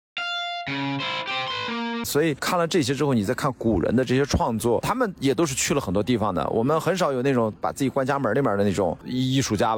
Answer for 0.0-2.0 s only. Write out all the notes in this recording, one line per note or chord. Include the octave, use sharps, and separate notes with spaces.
F5
C#3
E4 C5
G4 C5
B4 C6
A#3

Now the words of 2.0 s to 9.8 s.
所以看了这些之后，你再看古人的这些创作，他们也都是去了很多地方的。我们很少有那种把自己关家门里面的那种艺术家。